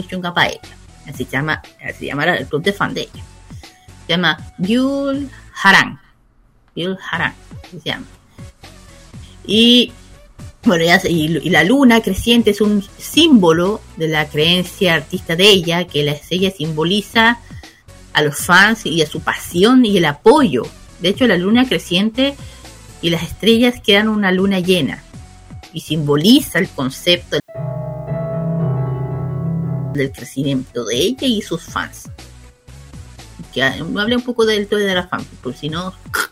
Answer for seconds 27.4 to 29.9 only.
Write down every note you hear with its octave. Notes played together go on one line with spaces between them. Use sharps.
E5
C2 C3 D#3 D#5
D#2 C#3 E3 E5
D#5
C2 C3 D#3 F#4
E4
F#4
E4
F#2 E3 E4
F#4
E4
C2 C3 D#3 E4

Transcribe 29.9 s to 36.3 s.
del crecimiento de ella y sus fans. Que ah, hablé un poco del todo de la fan, por si no,